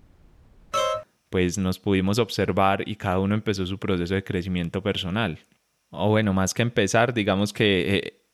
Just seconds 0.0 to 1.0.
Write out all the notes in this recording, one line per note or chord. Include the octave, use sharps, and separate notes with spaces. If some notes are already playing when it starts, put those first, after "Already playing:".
C5 C#5 D#5 E6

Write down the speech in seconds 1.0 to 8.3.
pues nos pudimos observar y cada uno empezó su proceso de crecimiento personal. O bueno, más que empezar, digamos que eh,